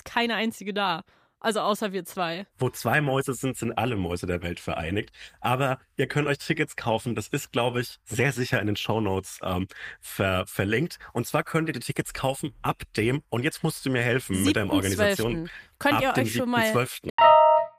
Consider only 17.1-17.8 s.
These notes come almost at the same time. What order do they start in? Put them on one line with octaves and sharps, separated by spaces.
A#5 E5 D#5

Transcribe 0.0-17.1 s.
keine einzige da. Also außer wir zwei. Wo zwei Mäuse sind, sind alle Mäuse der Welt vereinigt. Aber ihr könnt euch Tickets kaufen. Das ist, glaube ich, sehr sicher in den Shownotes ähm, ver verlinkt. Und zwar könnt ihr die Tickets kaufen ab dem, und jetzt musst du mir helfen mit deiner Organisation. 7.12.. Könnt ihr euch schon mal 7.12..